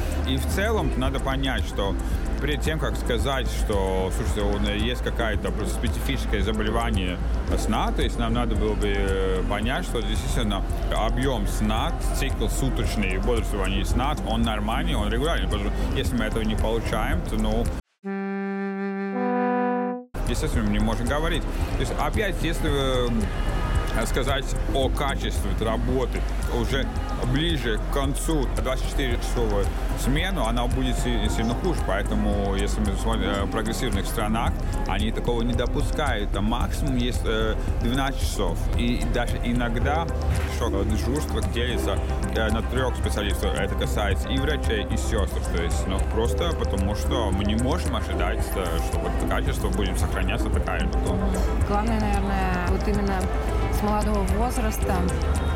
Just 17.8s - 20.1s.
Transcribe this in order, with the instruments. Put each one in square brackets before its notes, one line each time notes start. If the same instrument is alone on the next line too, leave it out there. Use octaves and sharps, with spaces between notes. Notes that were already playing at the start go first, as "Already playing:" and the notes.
[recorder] G3
[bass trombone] B3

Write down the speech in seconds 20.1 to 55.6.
естественно, мы не можем говорить. То есть, опять, если вы сказать о качестве работы уже ближе к концу 24-часовой смену, она будет сильно хуже. Поэтому, если мы смотрим в прогрессивных странах, они такого не допускают. Там максимум есть 12 часов. И даже иногда что дежурство делится э, на трех специалистов. Это касается и врачей, и сестер. То есть, ну, просто потому что мы не можем ожидать, э, что вот качество будет сохраняться такая. Главное, наверное, вот именно молодого возраста